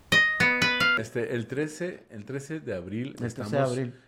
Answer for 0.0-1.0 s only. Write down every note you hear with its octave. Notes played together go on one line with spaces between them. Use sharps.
D#5
B3
B4
F5